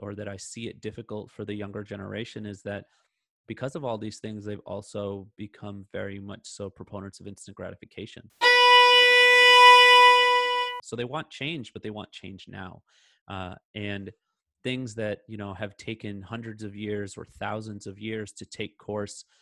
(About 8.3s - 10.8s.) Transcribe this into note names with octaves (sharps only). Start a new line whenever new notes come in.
B4 B5